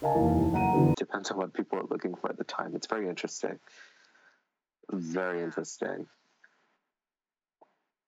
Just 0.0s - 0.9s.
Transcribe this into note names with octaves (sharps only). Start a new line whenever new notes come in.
A#4 D#5 F5 G#5 A5
F1 D#2 E3
F#1 F#5 A#5 D#7
D3 E3 B3